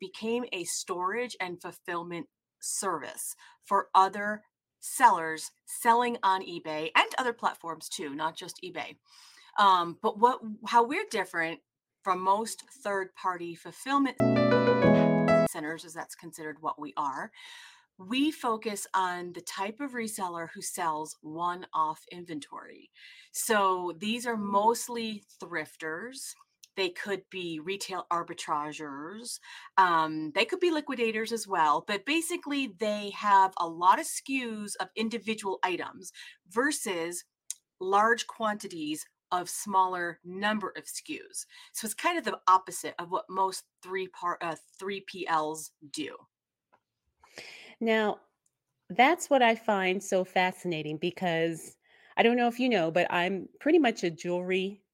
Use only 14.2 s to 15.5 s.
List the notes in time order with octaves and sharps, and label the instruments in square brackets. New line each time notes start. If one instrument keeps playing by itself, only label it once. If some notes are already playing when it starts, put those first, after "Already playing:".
Already playing: [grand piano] B2 A3 C#4 F#4 [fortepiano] E5
[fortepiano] D5
B4
B4
[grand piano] E3 G#3 B3 E4 [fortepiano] C#5
[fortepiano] E5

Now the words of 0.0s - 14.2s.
became a storage and fulfillment service for other sellers selling on eBay and other platforms too, not just eBay. Um, but what how we're different from most third party fulfillment